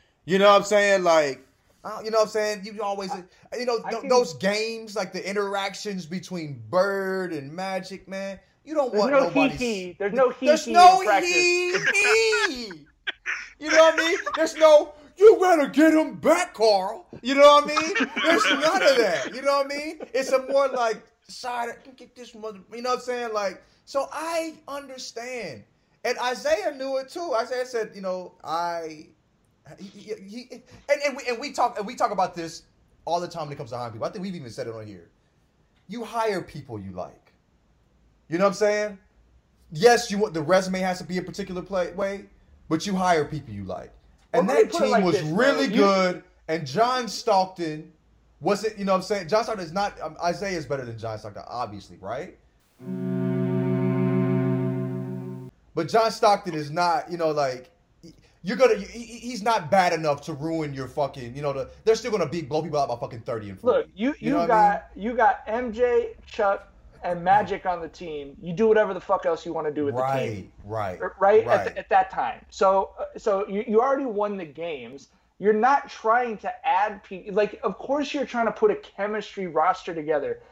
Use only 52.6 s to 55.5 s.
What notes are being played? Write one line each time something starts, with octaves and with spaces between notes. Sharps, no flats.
C3 F#3